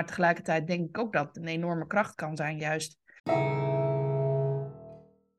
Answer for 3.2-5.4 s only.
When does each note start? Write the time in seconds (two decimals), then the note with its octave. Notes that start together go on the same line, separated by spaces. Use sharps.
3.26 D#1 C#3 D#4 E4 E5